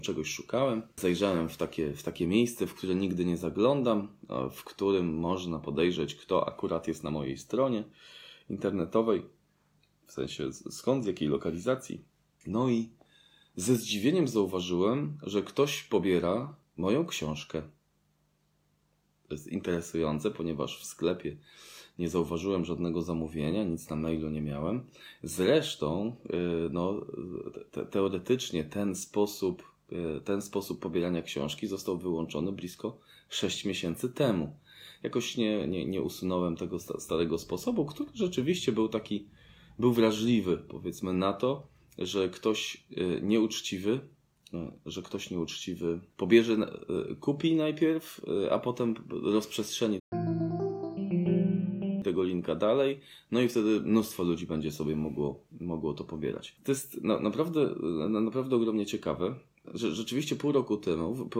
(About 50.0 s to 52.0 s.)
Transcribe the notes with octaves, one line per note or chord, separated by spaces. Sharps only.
A2 E3 F4
E4
E4
F4
G4
E4
G3
F3
A#2 F3 G3
G3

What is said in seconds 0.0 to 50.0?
czegoś szukałem. Zajrzałem w takie, w takie miejsce, w które nigdy nie zaglądam, w którym można podejrzeć, kto akurat jest na mojej stronie internetowej. W sensie skąd, z jakiej lokalizacji. No i ze zdziwieniem zauważyłem, że ktoś pobiera moją książkę. To jest interesujące, ponieważ w sklepie nie zauważyłem żadnego zamówienia, nic na mailu nie miałem. Zresztą, no, te, teoretycznie ten sposób, ten sposób pobierania książki został wyłączony blisko 6 miesięcy temu. Jakoś nie, nie, nie usunąłem tego starego sposobu, który rzeczywiście był taki, był wrażliwy, powiedzmy, na to, że ktoś nieuczciwy że ktoś nieuczciwy pobierze, kupi najpierw, a potem rozprzestrzeni